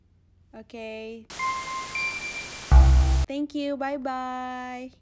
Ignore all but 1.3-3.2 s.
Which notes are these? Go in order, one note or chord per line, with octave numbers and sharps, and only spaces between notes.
C6
D7
C2